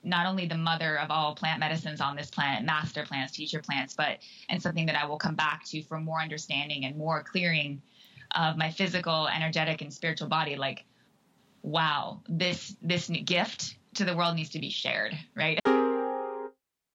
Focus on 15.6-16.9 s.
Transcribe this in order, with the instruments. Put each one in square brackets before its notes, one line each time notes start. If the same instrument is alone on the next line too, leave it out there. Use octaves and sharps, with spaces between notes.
[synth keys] C4 G4 G#4 A#4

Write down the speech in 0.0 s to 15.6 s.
not only the mother of all plant medicines on this planet, master plants, teacher plants, but and something that I will come back to for more understanding and more clearing of my physical, energetic, and spiritual body. Like, wow, this this gift to the world needs to be shared, right?